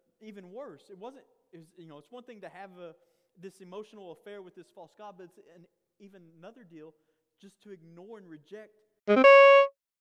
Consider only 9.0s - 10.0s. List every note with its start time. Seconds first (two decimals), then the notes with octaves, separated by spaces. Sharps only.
9.09 G#3
9.16 C4
9.24 C#5